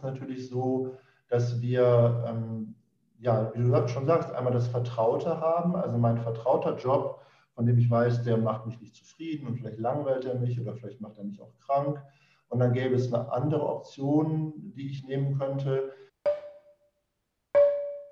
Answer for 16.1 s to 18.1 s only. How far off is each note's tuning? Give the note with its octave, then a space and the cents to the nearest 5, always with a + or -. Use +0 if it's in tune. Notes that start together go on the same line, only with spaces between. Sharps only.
D5 -5
D5 -40